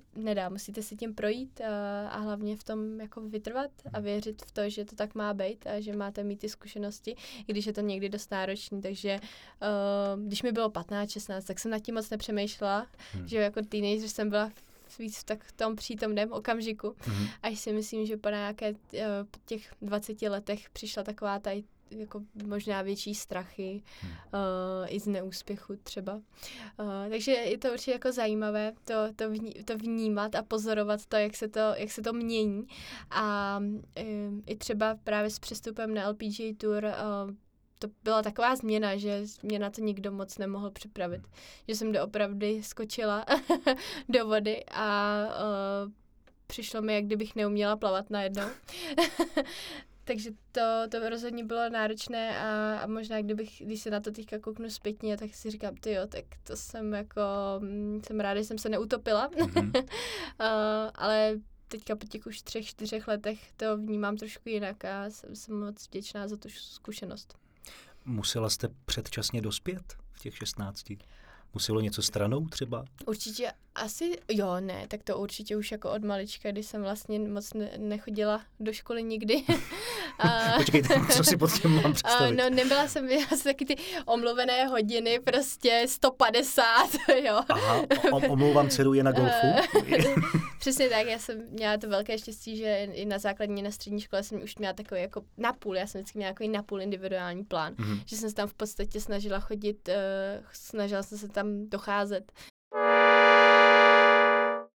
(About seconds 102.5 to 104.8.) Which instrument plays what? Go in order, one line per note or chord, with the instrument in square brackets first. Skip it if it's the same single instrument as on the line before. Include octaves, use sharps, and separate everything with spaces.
[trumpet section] A#3 G#4 B4 D5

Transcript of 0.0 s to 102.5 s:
nedá. Musíte si tím projít a, a hlavně v tom jako vytrvat a věřit v to, že to tak má být a že máte mít ty zkušenosti, i když je to někdy dost náročný. Takže uh, když mi bylo 15, 16, tak jsem nad tím moc nepřemýšlela, hmm. že jako teenager jsem byla víc v tak tom přítomném okamžiku. Mm-hmm. Až si myslím, že po nějaké uh, těch 20 letech přišla taková ta jako možná větší strachy hmm. uh, i z neúspěchu třeba. Uh, takže je to určitě jako zajímavé to, to, vní, to vnímat a pozorovat to, jak se to, jak se to mění. A uh, i třeba právě s přestupem na LPG Tour uh, to byla taková změna, že mě na to nikdo moc nemohl připravit. Hmm. Že jsem doopravdy skočila do vody a uh, přišlo mi, jak kdybych neuměla plavat najednou. Takže to, to rozhodně bylo náročné a, a možná kdybych, když se na to teďka kouknu zpětně, tak si říkám, ty jo, tak to jsem jako, mm, jsem ráda, že jsem se neutopila, mm-hmm. uh, ale teďka po těch už třech, čtyřech letech to vnímám trošku jinak a jsem, jsem moc vděčná za tu zkušenost. Musela jste předčasně dospět v těch 16? Muselo něco stranou třeba? Určitě asi, jo, ne, tak to určitě už jako od malička, kdy jsem vlastně moc ne, nechodila do školy nikdy. a, Počkejte, co si pod tím mám představit? A, no, nebyla jsem, já jsem taky ty omluvené hodiny, prostě 150, jo. Aha, o, omlouvám dceru je na golfu? Přesně tak, já jsem měla to velké štěstí, že i na základní, na střední škole jsem už měla takový jako napůl, já jsem vždycky měla takový napůl individuální plán, mm-hmm. že jsem se tam v podstatě snažila chodit, uh, snažila jsem se tam docházet